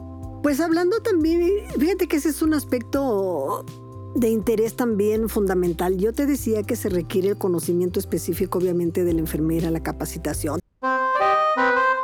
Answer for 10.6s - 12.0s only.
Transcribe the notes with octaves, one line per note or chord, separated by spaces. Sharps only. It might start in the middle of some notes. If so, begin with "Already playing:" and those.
C4 C5
D5
G4 D#5
C4 B4
C5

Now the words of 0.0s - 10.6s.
Pues hablando también, fíjate que ese es un aspecto de interés también fundamental. Yo te decía que se requiere el conocimiento específico, obviamente, de la enfermera, la capacitación.